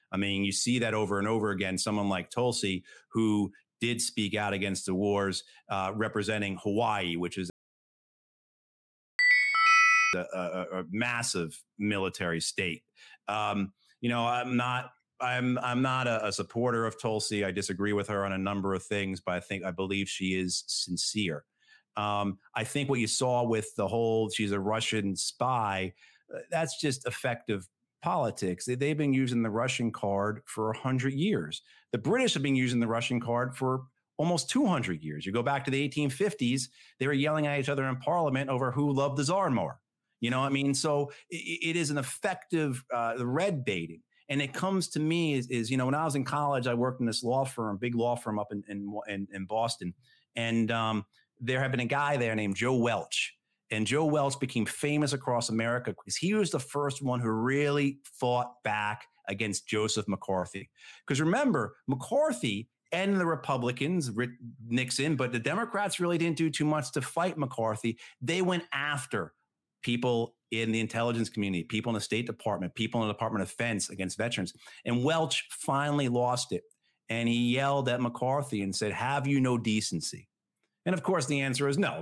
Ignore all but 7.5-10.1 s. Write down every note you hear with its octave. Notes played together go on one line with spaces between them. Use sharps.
B6
C#7
C#7
E6
D#7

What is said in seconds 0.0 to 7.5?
I mean, you see that over and over again. Someone like Tulsi, who did speak out against the wars, uh, representing Hawaii, which is